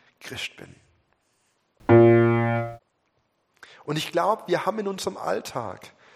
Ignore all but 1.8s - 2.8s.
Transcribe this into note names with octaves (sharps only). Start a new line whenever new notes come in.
A#2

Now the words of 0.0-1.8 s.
Christ bin.